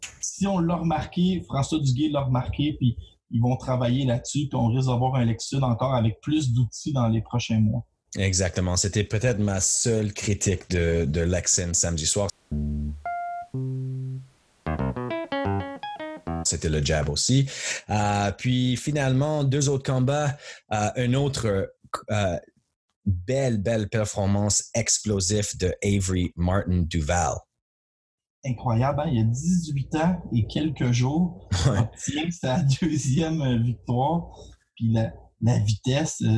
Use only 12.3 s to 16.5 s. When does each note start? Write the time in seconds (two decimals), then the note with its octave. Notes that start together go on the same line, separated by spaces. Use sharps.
12.52 D2
13.06 F5
13.54 C3
14.66 D#2
14.79 C2
14.96 B2
15.10 E4
15.32 C#4
15.45 G2
15.60 C#4
15.83 G#5
16.00 D#4
16.27 E2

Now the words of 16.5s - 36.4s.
C'était le jab aussi. Euh, puis finalement, deux autres combats. Euh, un autre euh, belle, belle performance explosive de Avery Martin Duval. Incroyable. Hein? Il y a 18 ans et quelques jours. Ouais. sa deuxième victoire. Puis la, la vitesse,